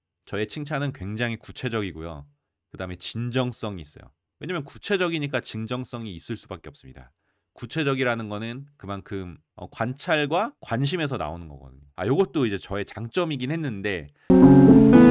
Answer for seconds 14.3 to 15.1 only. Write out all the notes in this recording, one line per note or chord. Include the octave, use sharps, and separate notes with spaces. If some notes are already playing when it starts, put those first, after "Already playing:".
Already playing: F#3 C4
C#3
A3
E3 B3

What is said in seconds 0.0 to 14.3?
저의 칭찬은 굉장히 구체적이고요. 그 다음에 진정성이 있어요. 왜냐면 구체적이니까 진정성이 있을 수밖에 없습니다. 구체적이라는 거는 그만큼 어, 관찰과 관심에서 나오는 거거든요. 아, 요것도 이제 저의 장점이긴 했는데